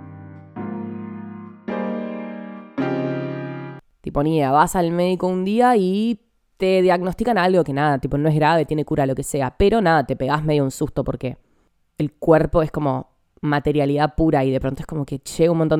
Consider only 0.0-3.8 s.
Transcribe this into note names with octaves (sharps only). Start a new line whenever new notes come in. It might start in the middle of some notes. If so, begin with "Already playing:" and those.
Already playing: G2 D#3 G3 C4
G#2 F3 A#3 F4
G3 A#3 D#4 G#4 C5
C#3 F3 C4 D#4 G4